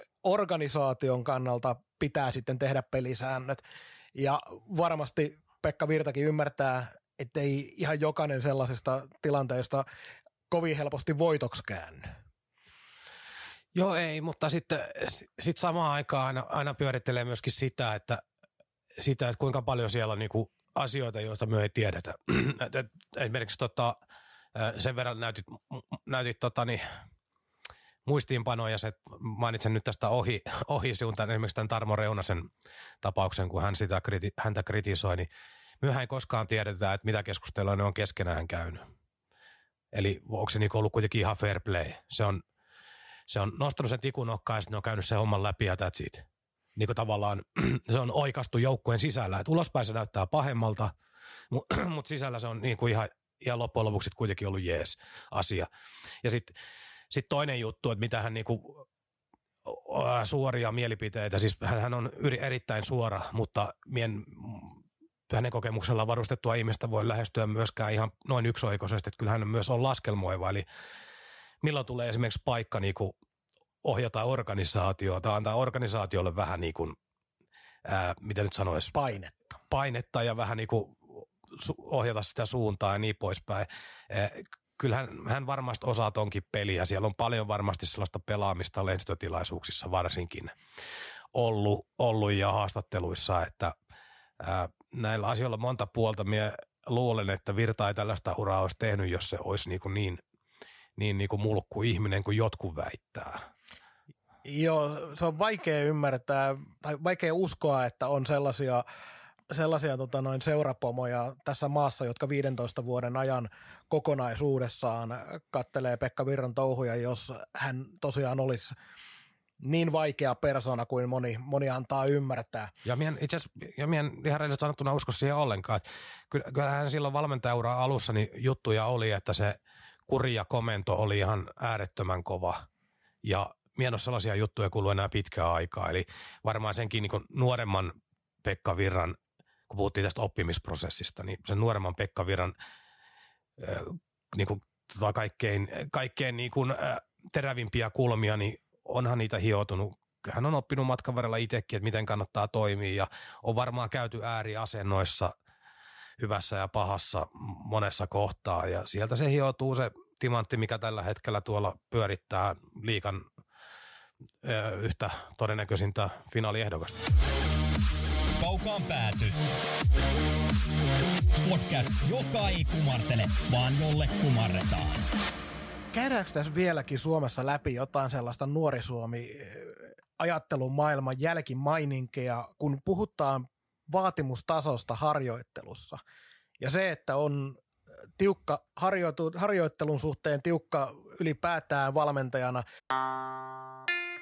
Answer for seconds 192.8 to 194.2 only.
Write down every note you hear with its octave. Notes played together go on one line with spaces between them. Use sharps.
C3
F4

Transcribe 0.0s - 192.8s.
organisaation kannalta pitää sitten tehdä pelisäännöt. Ja varmasti Pekka Virtakin ymmärtää, että ei ihan jokainen sellaisesta tilanteesta kovin helposti voitoksi käänny. Joo ei, mutta sitten sit samaan aikaan aina, aina pyörittelee myöskin sitä, että, sitä, että kuinka paljon siellä on niinku asioita, joista me ei tiedetä. et, et, esimerkiksi tota, sen verran näytit, näytit tota, niin, muistiinpanoja, se, mainitsen nyt tästä ohi, ohi suuntaan, esimerkiksi tämän Tarmo Reunasen tapauksen, kun hän sitä häntä kritisoi, niin myöhän ei koskaan tiedetä, että mitä keskustelua ne on keskenään käynyt. Eli onko se niin ollut kuitenkin ihan fair play. Se on, se on nostanut sen tikun nokkaan ja sitten on käynyt sen homman läpi ja that's it. Niin kuin tavallaan se on oikastu joukkueen sisällä. Että ulospäin se näyttää pahemmalta, mutta mut sisällä se on niin kuin ihan, ihan loppujen lopuksi kuitenkin ollut jees asia. Ja sitten sit toinen juttu, että mitä hän niin kuin, suoria mielipiteitä, siis hän on erittäin suora, mutta mien, hänen kokemuksella varustettua ihmistä voi lähestyä myöskään ihan noin yksioikoisesti, että kyllä hän myös on laskelmoiva, eli milloin tulee esimerkiksi paikka niin kuin ohjata organisaatiota, antaa organisaatiolle vähän niin kuin, ää, mitä nyt sanoisi? Painetta. Painetta ja vähän niin kuin ohjata sitä suuntaa ja niin poispäin. Kyllähän hän varmasti osaa tonkin peliä. Siellä on paljon varmasti sellaista pelaamista lehdistötilaisuuksissa varsinkin ollut, ollut ja haastatteluissa, että ää, näillä asioilla monta puolta. Mie luulen, että Virta ei tällaista uraa olisi tehnyt, jos se olisi niin, kuin niin niin, niin kuin mulkku ihminen kuin jotkut väittää. Joo, se on vaikea ymmärtää tai vaikea uskoa, että on sellaisia sellaisia tota, noin seurapomoja tässä maassa, jotka 15 vuoden ajan kokonaisuudessaan kattelee Pekka Virran touhuja, jos hän tosiaan olisi niin vaikea persona kuin moni, moni antaa ymmärtää. Ja mien, itse asiassa, ja mien ihan rehellisesti sanottuna usko siihen ollenkaan. Että kyllähän silloin valmentajaura alussa niin juttuja oli, että se kuri ja komento oli ihan äärettömän kova. Ja mien ole sellaisia juttuja kuullut enää pitkää aikaa. Eli varmaan senkin niin nuoremman Pekka Virran, kun puhuttiin tästä oppimisprosessista, niin sen nuoremman Pekka Virran niin kuin, tota kaikkein, kaikkein niin kuin, terävimpiä kulmia, niin onhan niitä hioutunut. Hän on oppinut matkan varrella itsekin, että miten kannattaa toimia ja on varmaan käyty ääriasennoissa hyvässä ja pahassa monessa kohtaa ja sieltä se hioutuu se timantti, mikä tällä hetkellä tuolla pyörittää liikan yhtä todennäköisintä finaaliehdokasta. Kaukaan pääty. Podcast, joka ei kumartele, vaan jolle kumarretaan. Käydäänkö tässä vieläkin Suomessa läpi jotain sellaista nuori Suomi ajattelun maailman jälkimaininkeja, kun puhutaan vaatimustasosta harjoittelussa. Ja se, että on tiukka harjoitu, harjoittelun suhteen tiukka ylipäätään valmentajana,